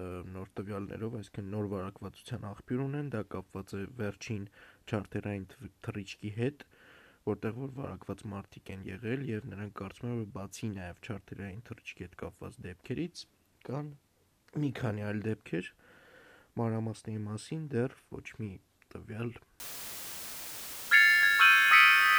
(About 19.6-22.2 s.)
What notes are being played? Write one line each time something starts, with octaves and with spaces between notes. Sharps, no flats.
F6 G#6 A6 C7 C#7 F7
G#6
C#6 E6 F6 G6 D#7 F#7
D#6 E6 A#6 B6 C#7 D7